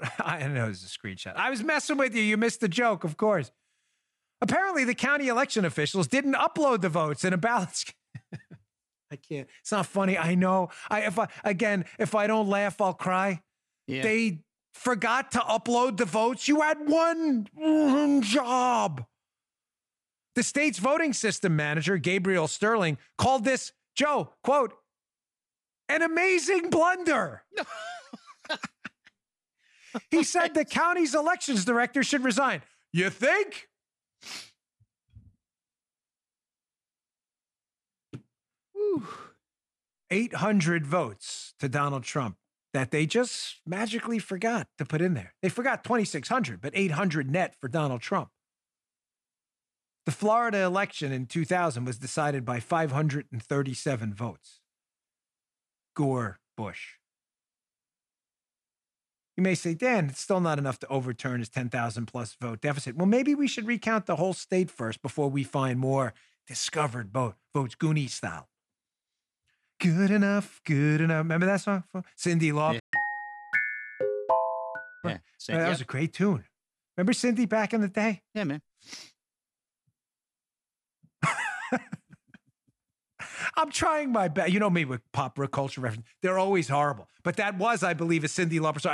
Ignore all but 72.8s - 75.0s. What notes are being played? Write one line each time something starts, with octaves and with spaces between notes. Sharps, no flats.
G#5 A#6
F#6 G#6 A6 C7 C#7
G#4 C5
C5 E5 A5 B5 C6
F#6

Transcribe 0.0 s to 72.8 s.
I know it's a screenshot. I was messing with you. You missed the joke, of course. Apparently, the county election officials didn't upload the votes in a ballot. I can't. It's not funny. I know. I if I again, if I don't laugh, I'll cry. Yeah. They forgot to upload the votes. You had one job. The state's voting system manager, Gabriel Sterling, called this, Joe, quote, an amazing blunder. he said the county's elections director should resign. You think? 800 votes to Donald Trump that they just magically forgot to put in there. They forgot 2,600, but 800 net for Donald Trump. The Florida election in 2000 was decided by 537 votes. Gore, Bush. You may say, Dan, it's still not enough to overturn his 10,000 plus vote deficit. Well, maybe we should recount the whole state first before we find more discovered vote, votes, Goonie style. Good enough, good enough. Remember that song? Cyndi Lauper?